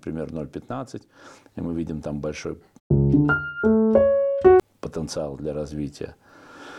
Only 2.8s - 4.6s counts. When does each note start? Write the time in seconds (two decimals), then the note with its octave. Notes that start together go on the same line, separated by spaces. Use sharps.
2.90 C#2
3.13 D3
3.29 F6
3.63 A3
3.95 C#5
4.44 F#4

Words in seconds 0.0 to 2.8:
примерно 0,15, и мы видим там большой